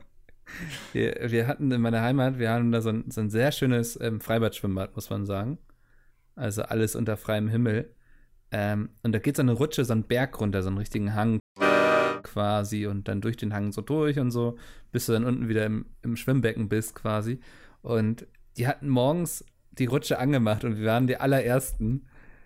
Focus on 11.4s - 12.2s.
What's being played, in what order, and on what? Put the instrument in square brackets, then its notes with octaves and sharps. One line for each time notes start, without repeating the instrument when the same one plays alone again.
[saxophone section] G2 B2 D#3 G3 D4 D#5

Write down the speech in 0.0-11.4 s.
wir, wir hatten in meiner Heimat, wir haben da so ein, so ein sehr schönes ähm, Freibad-Schwimmbad, muss man sagen. Also alles unter freiem Himmel. Ähm, und da geht so eine Rutsche, so ein Berg runter, so einen richtigen Hang